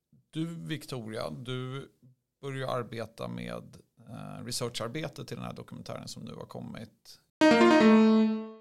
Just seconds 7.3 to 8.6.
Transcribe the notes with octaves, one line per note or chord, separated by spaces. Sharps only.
D#4
A#3
F4
D#4
A3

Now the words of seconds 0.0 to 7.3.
du Victoria, du började arbeta med eh, researcharbete till den här dokumentären som nu har kommit.